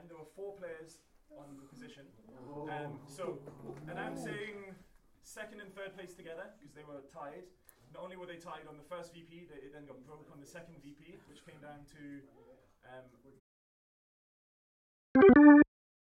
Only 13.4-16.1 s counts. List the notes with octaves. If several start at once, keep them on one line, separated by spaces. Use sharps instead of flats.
C4
G4
B3
D4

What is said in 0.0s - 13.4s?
There were four players on the position. Um, so, announcing second and third place together, because they were tied. Not only were they tied on the first VP, they, it then got broke on the second VP, which came down to um,